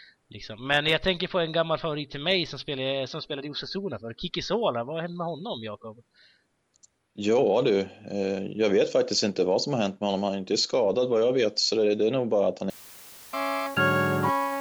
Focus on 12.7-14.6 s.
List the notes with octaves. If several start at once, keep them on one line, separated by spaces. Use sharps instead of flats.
C#4 E5 C6 D6
G#2 D3 F#3 C#5 F6 G#6 F7
C#4 B5 C#6